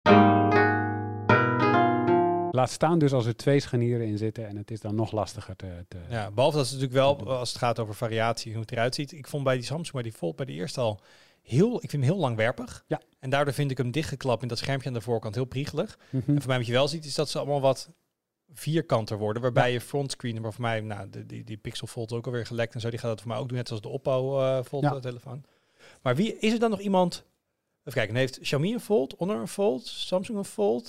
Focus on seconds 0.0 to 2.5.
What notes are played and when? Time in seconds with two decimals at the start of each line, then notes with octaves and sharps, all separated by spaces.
0.06 G#2 G3 A#3 D#4
0.51 F#4 G#4
1.29 B2 E4 A#4 B4
1.60 D#4 G#4
1.74 F4
2.07 F3